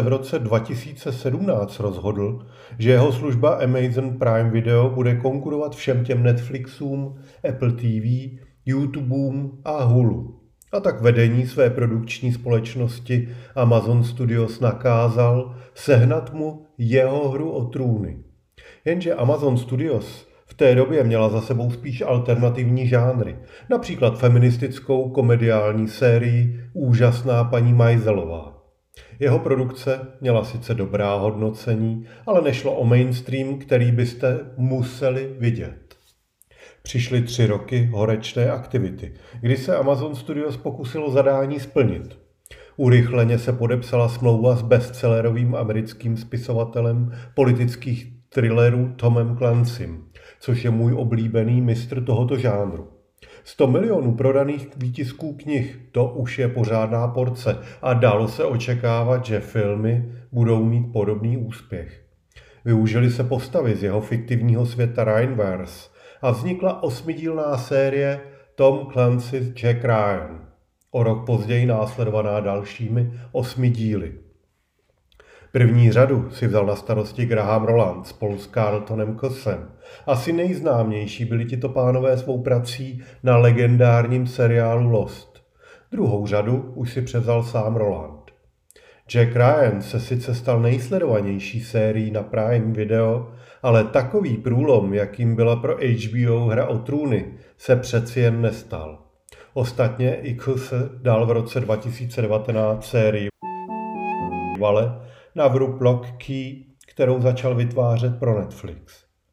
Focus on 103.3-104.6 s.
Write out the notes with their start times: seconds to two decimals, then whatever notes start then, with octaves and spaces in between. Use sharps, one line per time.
103.42 F#3 A5
103.68 A3 A5
103.94 F#3 G#5
104.12 A5
104.20 F2
104.30 G#5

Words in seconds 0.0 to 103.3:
v roce 2017 rozhodl, že jeho služba Amazon Prime Video bude konkurovat všem těm Netflixům, Apple TV, YouTubeům a Hulu. A tak vedení své produkční společnosti Amazon Studios nakázal sehnat mu jeho hru o trůny. Jenže Amazon Studios v té době měla za sebou spíš alternativní žánry, například feministickou komediální sérii Úžasná paní Majzelová. Jeho produkce měla sice dobrá hodnocení, ale nešlo o mainstream, který byste museli vidět. Přišly tři roky horečné aktivity, kdy se Amazon Studios pokusilo zadání splnit. Urychleně se podepsala smlouva s bestsellerovým americkým spisovatelem politických thrillerů Tomem Clancym, což je můj oblíbený mistr tohoto žánru. 100 milionů prodaných výtisků knih, to už je pořádná porce a dalo se očekávat, že filmy budou mít podobný úspěch. Využili se postavy z jeho fiktivního světa Rhineverse a vznikla osmidílná série Tom Clancy's Jack Ryan, o rok později následovaná dalšími osmi díly. První řadu si vzal na starosti Graham Roland spolu s Carltonem Kosem. Asi nejznámější byli tito pánové svou prací na legendárním seriálu Lost. Druhou řadu už si převzal sám Roland. Jack Ryan se sice stal nejsledovanější sérií na Prime Video, ale takový průlom, jakým byla pro HBO hra o trůny, se přeci jen nestal. Ostatně X dal v roce 2019 sérii